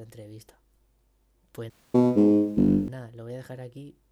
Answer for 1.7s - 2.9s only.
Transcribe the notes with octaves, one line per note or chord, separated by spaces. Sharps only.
B2
G#2
G1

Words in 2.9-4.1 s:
nada, lo voy a dejar aquí.